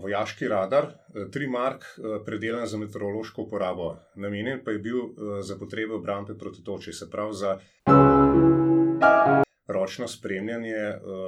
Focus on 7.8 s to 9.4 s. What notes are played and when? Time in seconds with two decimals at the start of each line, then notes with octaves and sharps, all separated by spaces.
7.87 C#2 C#4 B4 E6
8.34 E3
9.01 D#5 E5 F#5 G#5 D6 F6
9.26 C#3